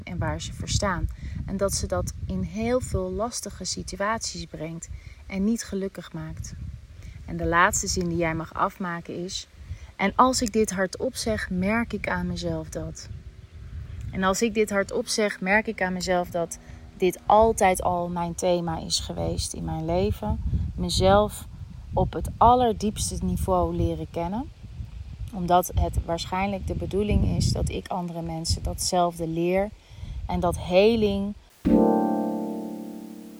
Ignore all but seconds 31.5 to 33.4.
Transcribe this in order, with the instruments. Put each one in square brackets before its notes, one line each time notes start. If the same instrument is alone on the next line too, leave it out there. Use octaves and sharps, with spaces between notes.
[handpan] F#3 A3 A#3 C4 D4 E4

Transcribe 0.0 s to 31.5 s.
en waar ze voor staan. En dat ze dat in heel veel lastige situaties brengt en niet gelukkig maakt. En de laatste zin die jij mag afmaken is: En als ik dit hardop zeg, merk ik aan mezelf dat. En als ik dit hardop zeg, merk ik aan mezelf dat dit altijd al mijn thema is geweest in mijn leven. Mezelf op het allerdiepste niveau leren kennen omdat het waarschijnlijk de bedoeling is dat ik andere mensen datzelfde leer. En dat heling